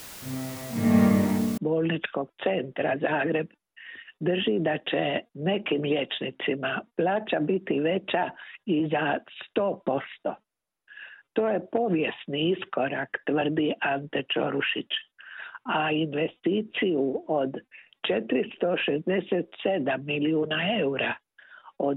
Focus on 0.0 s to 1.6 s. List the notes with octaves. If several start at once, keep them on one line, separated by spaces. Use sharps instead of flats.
C3
G2 A#2 D#3 G3 A3 A#3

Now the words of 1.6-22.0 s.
bolničkog centra Zagreb, drži da će nekim liječnicima plaća biti veća i za 100%. To je povijesni iskorak, tvrdi Ante Čorušić, a investiciju od 467 milijuna eura od